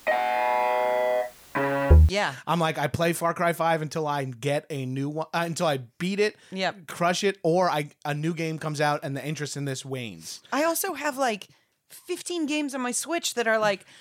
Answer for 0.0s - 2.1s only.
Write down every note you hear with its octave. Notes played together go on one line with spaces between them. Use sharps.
D#5 F#5
C#3
D#2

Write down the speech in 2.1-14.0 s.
Yeah. I'm like I play Far Cry 5 until I get a new one uh, until I beat it, Yep. crush it or I a new game comes out and the interest in this wanes. I also have like 15 games on my Switch that are like,